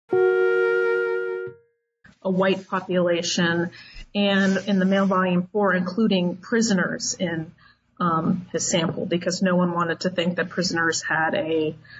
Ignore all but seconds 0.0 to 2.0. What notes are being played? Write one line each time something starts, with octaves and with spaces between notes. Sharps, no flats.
F#4 A#4